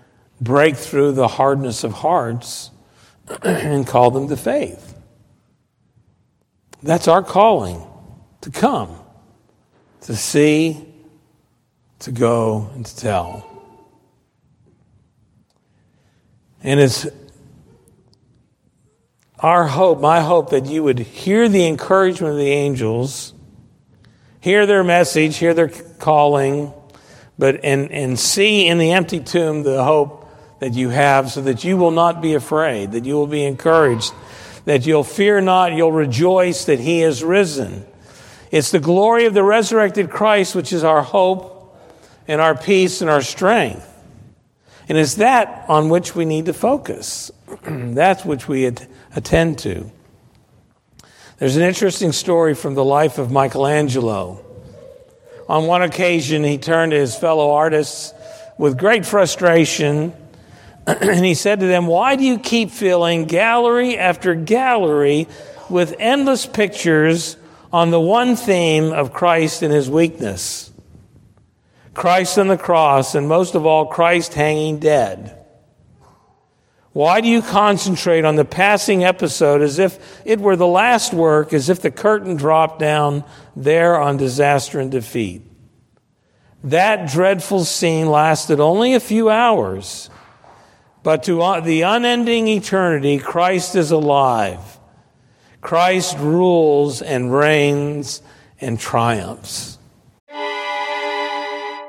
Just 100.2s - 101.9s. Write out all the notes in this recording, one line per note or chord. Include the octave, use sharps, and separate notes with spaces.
D4 G#4 B5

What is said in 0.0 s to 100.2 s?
break through the hardness of hearts and call them to faith. That's our calling to come, to see, to go, and to tell. And it's our hope, my hope, that you would hear the encouragement of the angels, hear their message, hear their calling, but and, and see in the empty tomb the hope that you have so that you will not be afraid, that you will be encouraged, that you'll fear not, you'll rejoice that he is risen. It's the glory of the resurrected Christ which is our hope and our peace and our strength. And it's that on which we need to focus. That's which we attend to. There's an interesting story from the life of Michelangelo. On one occasion, he turned to his fellow artists with great frustration and he said to them, Why do you keep filling gallery after gallery with endless pictures on the one theme of Christ and his weakness? Christ on the cross, and most of all, Christ hanging dead. Why do you concentrate on the passing episode as if it were the last work, as if the curtain dropped down there on disaster and defeat? That dreadful scene lasted only a few hours, but to uh, the unending eternity, Christ is alive. Christ rules and reigns and triumphs.